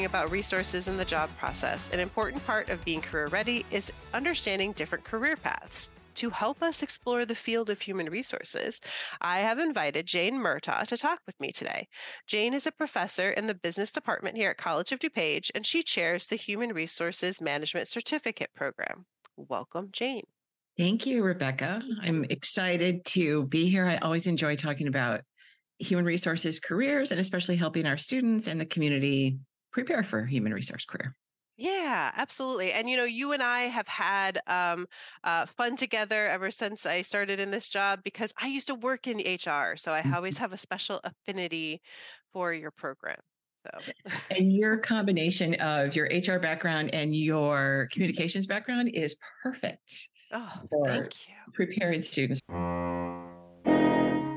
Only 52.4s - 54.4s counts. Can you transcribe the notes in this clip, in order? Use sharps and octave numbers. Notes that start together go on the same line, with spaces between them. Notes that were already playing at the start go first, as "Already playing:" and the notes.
F2
F1 C#3 D#4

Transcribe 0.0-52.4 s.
about resources in the job process, an important part of being career ready is understanding different career paths. To help us explore the field of human resources, I have invited Jane Murtaugh to talk with me today. Jane is a professor in the business department here at College of DuPage, and she chairs the Human Resources Management Certificate Program. Welcome, Jane. Thank you, Rebecca. I'm excited to be here. I always enjoy talking about human resources careers and especially helping our students and the community prepare for a human resource career. Yeah, absolutely. And you know, you and I have had um, uh, fun together ever since I started in this job because I used to work in HR, so I always mm-hmm. have a special affinity for your program. So, and your combination of your HR background and your communications background is perfect. Oh, thank you. Preparing students